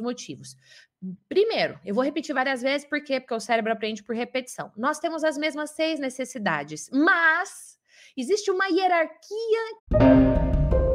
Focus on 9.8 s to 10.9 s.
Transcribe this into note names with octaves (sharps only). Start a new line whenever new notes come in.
A#2 D#5
C3 D5
D3
D#3
D3
D#3 C5